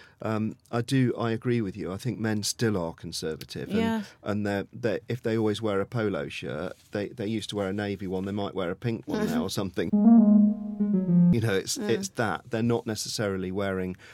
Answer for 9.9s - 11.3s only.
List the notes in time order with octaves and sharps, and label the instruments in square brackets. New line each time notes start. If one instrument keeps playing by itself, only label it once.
[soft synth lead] G#3
A#3
G#3
G#3
F#3
F3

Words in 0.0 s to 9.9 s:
um, I do, I agree with you. I think men still are conservative, and, Yeah. and they're, they if they always wear a polo shirt, they they used to wear a navy one, they might wear a pink one now or something.